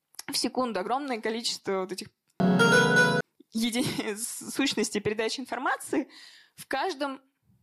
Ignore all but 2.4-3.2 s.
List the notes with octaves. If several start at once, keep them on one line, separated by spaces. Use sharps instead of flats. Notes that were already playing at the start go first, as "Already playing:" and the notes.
Already playing: E2 C#3 F#3 A3
A#4
B4
B4